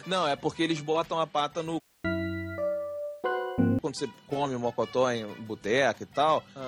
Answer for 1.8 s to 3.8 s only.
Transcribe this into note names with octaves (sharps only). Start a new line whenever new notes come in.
F#2 E4 F6 B6
D5
F#4 B4 C5 C6 F#6
G#2 F3 A#3 C4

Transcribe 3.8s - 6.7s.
Quando você come o mocotó em boteca e tal, Ah.